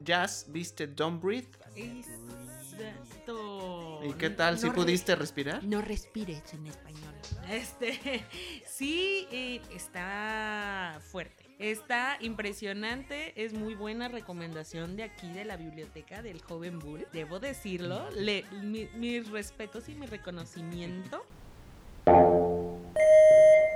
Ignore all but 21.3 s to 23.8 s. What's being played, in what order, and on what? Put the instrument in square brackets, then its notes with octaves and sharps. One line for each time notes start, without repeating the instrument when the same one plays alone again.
[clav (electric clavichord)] F2
[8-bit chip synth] D#5 C7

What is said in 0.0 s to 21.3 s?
Jazz, ¿viste Don't Breathe? Exacto. ¿Y qué tal? ¿Si No re- pudiste respirar? No respires en español. Este, sí, eh, está fuerte. Está impresionante, es muy buena recomendación de aquí de la biblioteca del joven Bull. Debo decirlo, le, mi- mis respetos y mi reconocimiento.